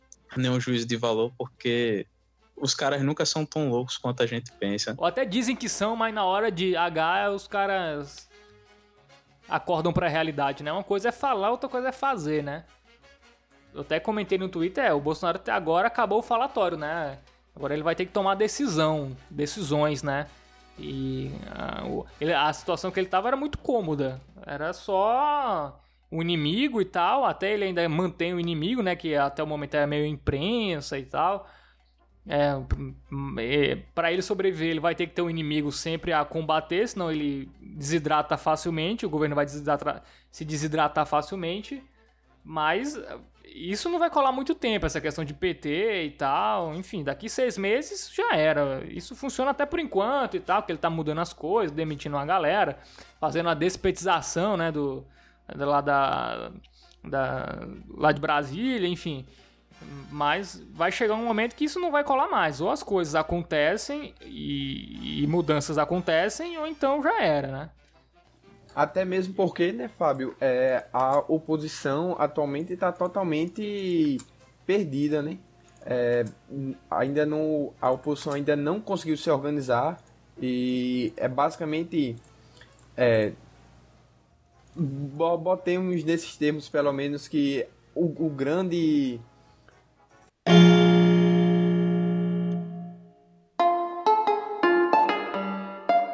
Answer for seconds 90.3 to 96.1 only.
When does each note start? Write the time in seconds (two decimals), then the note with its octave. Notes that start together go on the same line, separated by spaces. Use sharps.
90.47 A#1 G#3 F4 F5
93.59 F4
94.06 A4
94.27 G#4
94.63 F4
94.93 A5
95.09 G#4
95.34 G3
95.89 F5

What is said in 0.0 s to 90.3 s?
nenhum juízo de valor, porque os caras nunca são tão loucos quanto a gente pensa. Ou até dizem que são, mas na hora de H os caras acordam para a realidade, né? Uma coisa é falar, outra coisa é fazer, né? Eu até comentei no Twitter, é, o Bolsonaro até agora acabou o falatório, né? Agora ele vai ter que tomar decisão, decisões, né? E a, o, ele, a situação que ele tava era muito cômoda. Era só o inimigo e tal. Até ele ainda mantém o inimigo, né? Que até o momento é meio imprensa e tal. É, é para ele sobreviver, ele vai ter que ter um inimigo sempre a combater, senão ele desidrata facilmente. O governo vai desidratar, se desidratar facilmente. Mas isso não vai colar muito tempo, essa questão de PT e tal. Enfim, daqui seis meses já era. Isso funciona até por enquanto e tal, que ele tá mudando as coisas, demitindo uma galera, fazendo a despetização, né, do, lá da, da lá de Brasília, enfim. Mas vai chegar um momento que isso não vai colar mais. Ou as coisas acontecem e, e mudanças acontecem, ou então já era, né? Até mesmo porque, né, Fábio, é, a oposição atualmente está totalmente perdida, né? É, ainda não, a oposição ainda não conseguiu se organizar e é basicamente é, botemos desses termos pelo menos que o, o grande